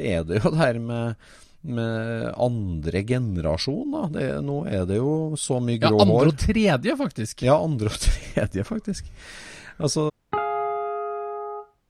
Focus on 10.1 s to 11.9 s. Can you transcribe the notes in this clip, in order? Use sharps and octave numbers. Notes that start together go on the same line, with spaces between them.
G#4 F5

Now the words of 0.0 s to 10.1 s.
er det jo det her med med andre generasjon, da. Det, nå er det jo så mye Ja, grå andre og tredje, faktisk. Ja, andre og tredje, faktisk. Altså,